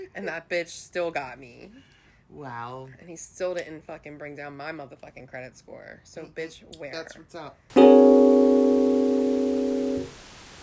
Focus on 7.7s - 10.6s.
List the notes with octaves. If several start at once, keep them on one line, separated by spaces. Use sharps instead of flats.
C4 D4 F#4 G#4 A#4 C#5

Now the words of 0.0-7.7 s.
and that bitch still got me. Wow, And he still didn't fucking bring down my motherfucking credit score. So, bitch, where? that's what's up.